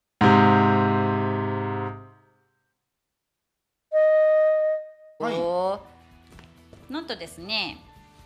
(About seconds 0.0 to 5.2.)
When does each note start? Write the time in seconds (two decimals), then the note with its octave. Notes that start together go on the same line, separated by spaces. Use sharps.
0.21 G#2 C3
3.93 D#5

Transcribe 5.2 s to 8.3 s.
はなんとですね、